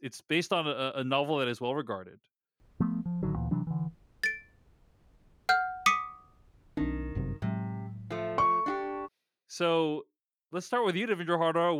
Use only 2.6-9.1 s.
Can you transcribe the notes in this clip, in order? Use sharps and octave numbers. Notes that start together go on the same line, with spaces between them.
F3 A3 B3
F3
A1 D3 D#3 F#3
D2 A#2 E3
C3 E3 F#3 D4
D3 E3
A6 D7
F#5 F6 G6
D6 D#6 B6 C#7 D#7
B1 D#3 C4 D4
G1 F#2 C3
A2 C3 F#3 G#3
F3 A3
C#6
D4 F#4 G4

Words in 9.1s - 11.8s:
So let's start with you, Devindra Hardawar.